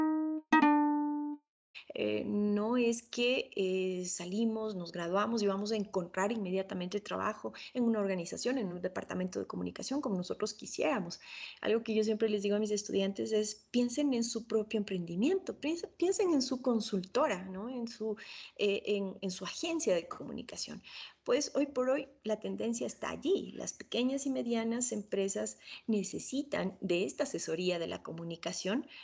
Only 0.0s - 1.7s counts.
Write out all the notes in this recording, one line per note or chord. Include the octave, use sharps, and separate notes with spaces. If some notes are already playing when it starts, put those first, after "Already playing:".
Already playing: D#4
D#4
D4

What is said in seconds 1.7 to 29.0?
Eh, no es que eh, salimos, nos graduamos y vamos a encontrar inmediatamente trabajo en una organización, en un departamento de comunicación como nosotros quisiéramos. Algo que yo siempre les digo a mis estudiantes es piensen en su propio emprendimiento, piensen, en su consultora, ¿no? en, su, eh, en, en su agencia de comunicación. Pues hoy por hoy la tendencia está allí. Las pequeñas y medianas empresas necesitan de esta asesoría de la comunicación,